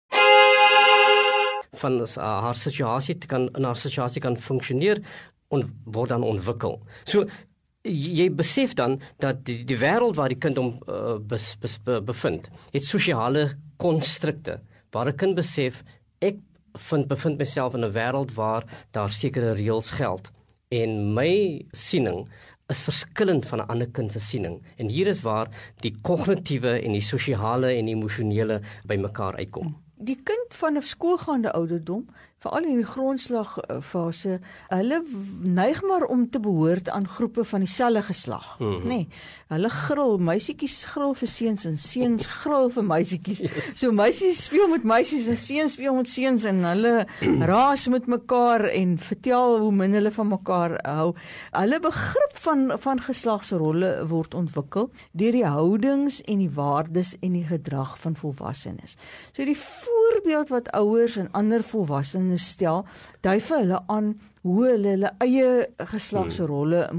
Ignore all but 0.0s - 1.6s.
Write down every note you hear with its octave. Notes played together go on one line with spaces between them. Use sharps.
G#4 C5 F6